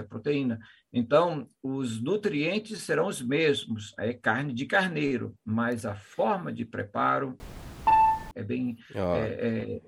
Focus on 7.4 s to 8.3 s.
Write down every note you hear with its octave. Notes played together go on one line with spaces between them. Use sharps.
A5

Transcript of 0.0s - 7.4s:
proteína. Então, os nutrientes serão os mesmos, é carne de carneiro, mas a forma de preparo